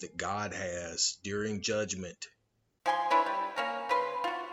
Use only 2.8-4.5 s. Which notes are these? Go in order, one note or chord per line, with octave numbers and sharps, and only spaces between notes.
F3 G#5 C6
D4 E4 B4 C#5
G3
A#3 C#4 A#4
C#3 B4 C6
F4 F#4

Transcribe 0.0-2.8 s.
that God has during judgment